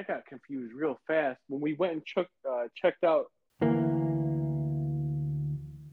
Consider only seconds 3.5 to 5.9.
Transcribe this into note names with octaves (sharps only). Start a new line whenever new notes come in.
D2 E3 A#3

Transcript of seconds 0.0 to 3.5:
got confused real fast when we went and uh, checked out